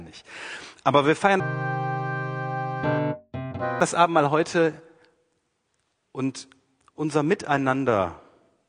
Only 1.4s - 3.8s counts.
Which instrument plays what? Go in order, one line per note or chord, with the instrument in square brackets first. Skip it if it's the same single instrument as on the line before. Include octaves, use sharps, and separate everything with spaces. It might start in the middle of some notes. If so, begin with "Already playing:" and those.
Already playing: [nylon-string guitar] C3 D#3 [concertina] G4 C5 G5
[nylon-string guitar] B2 D3
C3
C3
[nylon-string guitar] B2 [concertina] C4 F4 B4 D#5 G5